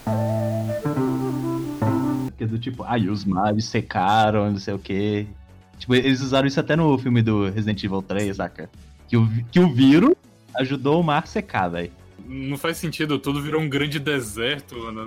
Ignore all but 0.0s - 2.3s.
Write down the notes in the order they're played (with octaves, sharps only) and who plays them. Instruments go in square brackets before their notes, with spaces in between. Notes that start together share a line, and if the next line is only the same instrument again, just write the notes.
[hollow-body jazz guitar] A2 [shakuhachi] E5
[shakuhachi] C5
D5
E5
D5
E5
D5
[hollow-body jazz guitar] D3 [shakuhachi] A4
[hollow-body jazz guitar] C3 [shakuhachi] G4
[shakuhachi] E4
G4
D4
E4
D4
[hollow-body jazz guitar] A2
[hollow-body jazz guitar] C3 [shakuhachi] E4
[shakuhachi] D4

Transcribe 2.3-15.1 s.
Porque do tipo, ai, os mares secaram, não sei o quê. Tipo, eles usaram isso até no filme do Resident Evil 3, saca? Que o, que o vírus ajudou o mar a secar, velho. Não faz sentido, tudo virou um grande deserto, mano.